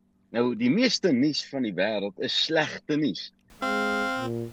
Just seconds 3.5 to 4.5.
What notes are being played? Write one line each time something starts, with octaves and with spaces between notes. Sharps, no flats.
G#3 C4 F5
A#2